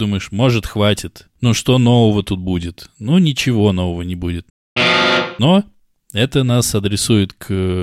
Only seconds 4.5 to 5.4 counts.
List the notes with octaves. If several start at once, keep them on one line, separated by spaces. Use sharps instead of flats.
B2 F3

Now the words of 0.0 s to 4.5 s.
думаешь, может, хватит. Ну, что нового тут будет? Ну, ничего нового не будет.